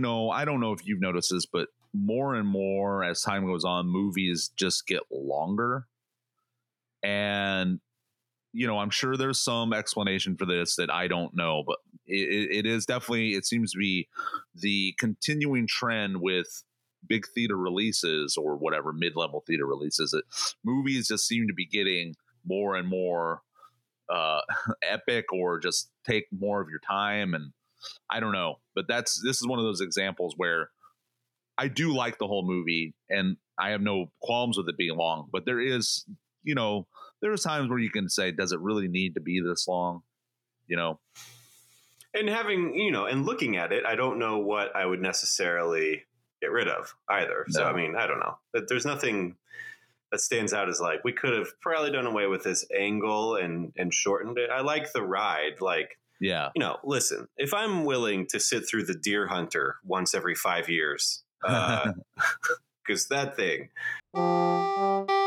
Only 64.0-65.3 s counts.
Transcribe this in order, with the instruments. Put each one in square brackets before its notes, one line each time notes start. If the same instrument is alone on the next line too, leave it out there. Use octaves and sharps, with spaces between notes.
[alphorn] F3 [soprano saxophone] G4
[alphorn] G3
[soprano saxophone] G4